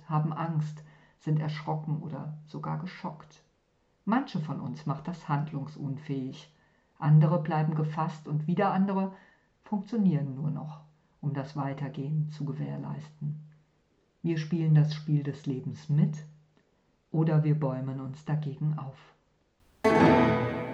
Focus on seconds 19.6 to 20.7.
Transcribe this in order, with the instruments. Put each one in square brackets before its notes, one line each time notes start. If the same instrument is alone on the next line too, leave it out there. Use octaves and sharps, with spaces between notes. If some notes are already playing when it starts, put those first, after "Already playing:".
[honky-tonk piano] A3
E3
A3
F2
B2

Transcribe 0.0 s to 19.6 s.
haben Angst, sind erschrocken oder sogar geschockt. Manche von uns macht das handlungsunfähig, andere bleiben gefasst und wieder andere funktionieren nur noch, um das Weitergehen zu gewährleisten. Wir spielen das Spiel des Lebens mit oder wir bäumen uns dagegen auf.